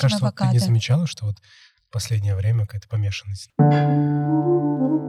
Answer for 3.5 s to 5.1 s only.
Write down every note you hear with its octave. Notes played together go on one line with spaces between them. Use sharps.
D3 D4
C4
D4
D#4
F4
D4
C4
D#4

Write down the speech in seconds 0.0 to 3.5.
кажется, вот ты не замечала, что вот в последнее время какая-то помешанность